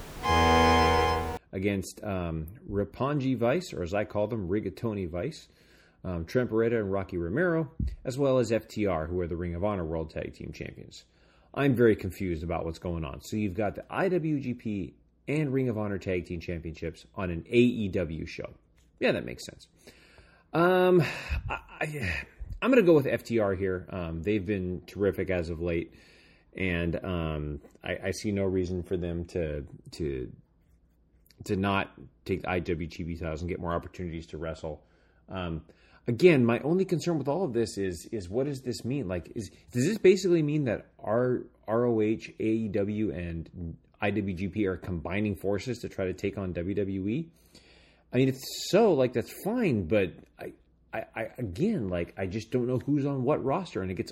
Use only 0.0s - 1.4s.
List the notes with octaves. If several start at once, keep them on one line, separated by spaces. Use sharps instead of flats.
E2 B3 A#4 G#5 C6